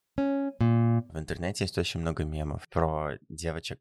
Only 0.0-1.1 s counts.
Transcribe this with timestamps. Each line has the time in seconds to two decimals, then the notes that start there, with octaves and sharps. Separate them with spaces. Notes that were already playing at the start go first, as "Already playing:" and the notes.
0.18 C#4
0.61 A#2